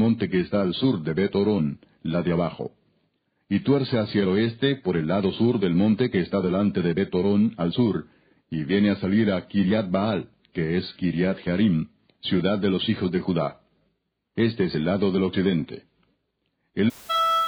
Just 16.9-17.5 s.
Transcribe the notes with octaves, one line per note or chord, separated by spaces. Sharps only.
E5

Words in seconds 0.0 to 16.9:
monte que está al sur de Betorón, la de abajo. Y tuerce hacia el oeste por el lado sur del monte que está delante de Betorón al sur, y viene a salir a Kiriat Baal, que es Kiriat Jearim, ciudad de los hijos de Judá. Este es el lado del occidente. El